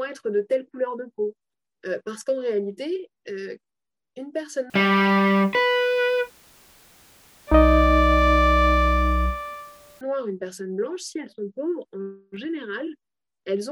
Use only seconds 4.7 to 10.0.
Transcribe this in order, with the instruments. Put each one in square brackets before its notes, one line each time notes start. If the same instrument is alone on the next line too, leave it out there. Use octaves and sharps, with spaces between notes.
[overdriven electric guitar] G3
B4
[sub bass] B1 [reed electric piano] D#4 D#5 [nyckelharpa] D5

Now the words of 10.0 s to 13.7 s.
noire, une personne blanche, si elles sont pauvres, en général, elles